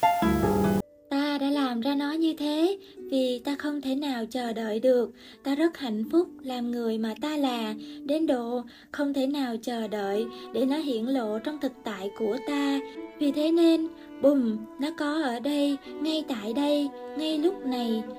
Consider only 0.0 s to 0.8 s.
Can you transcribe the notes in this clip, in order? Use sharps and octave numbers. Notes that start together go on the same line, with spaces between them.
F5 A5
D2 G2 E4
D#1 G2 G#4
E3